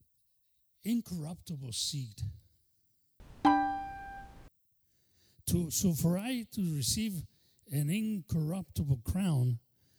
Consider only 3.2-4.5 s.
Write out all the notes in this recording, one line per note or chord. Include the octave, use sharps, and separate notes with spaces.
D4 G5 B5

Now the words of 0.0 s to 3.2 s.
incorruptible seed.